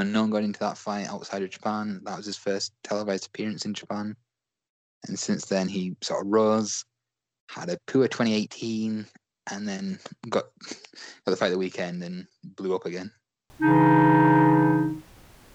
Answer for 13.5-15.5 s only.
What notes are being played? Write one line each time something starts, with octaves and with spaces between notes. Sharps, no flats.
C#3 E3 D4 D#4